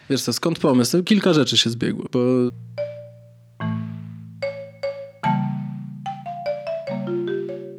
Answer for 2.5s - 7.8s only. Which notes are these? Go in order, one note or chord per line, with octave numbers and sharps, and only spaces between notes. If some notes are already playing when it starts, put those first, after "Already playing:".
Already playing: A#2 F3
D5
A2 E3 A3
C#5
C#5
C#3 E3 G3 A#3 A5
G5
F5
D5
E5
C#3 G3 A#3 C#5
F4
G4
C#5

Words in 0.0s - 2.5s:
Wiesz co, skąd pomysł? Kilka rzeczy się zbiegło, bo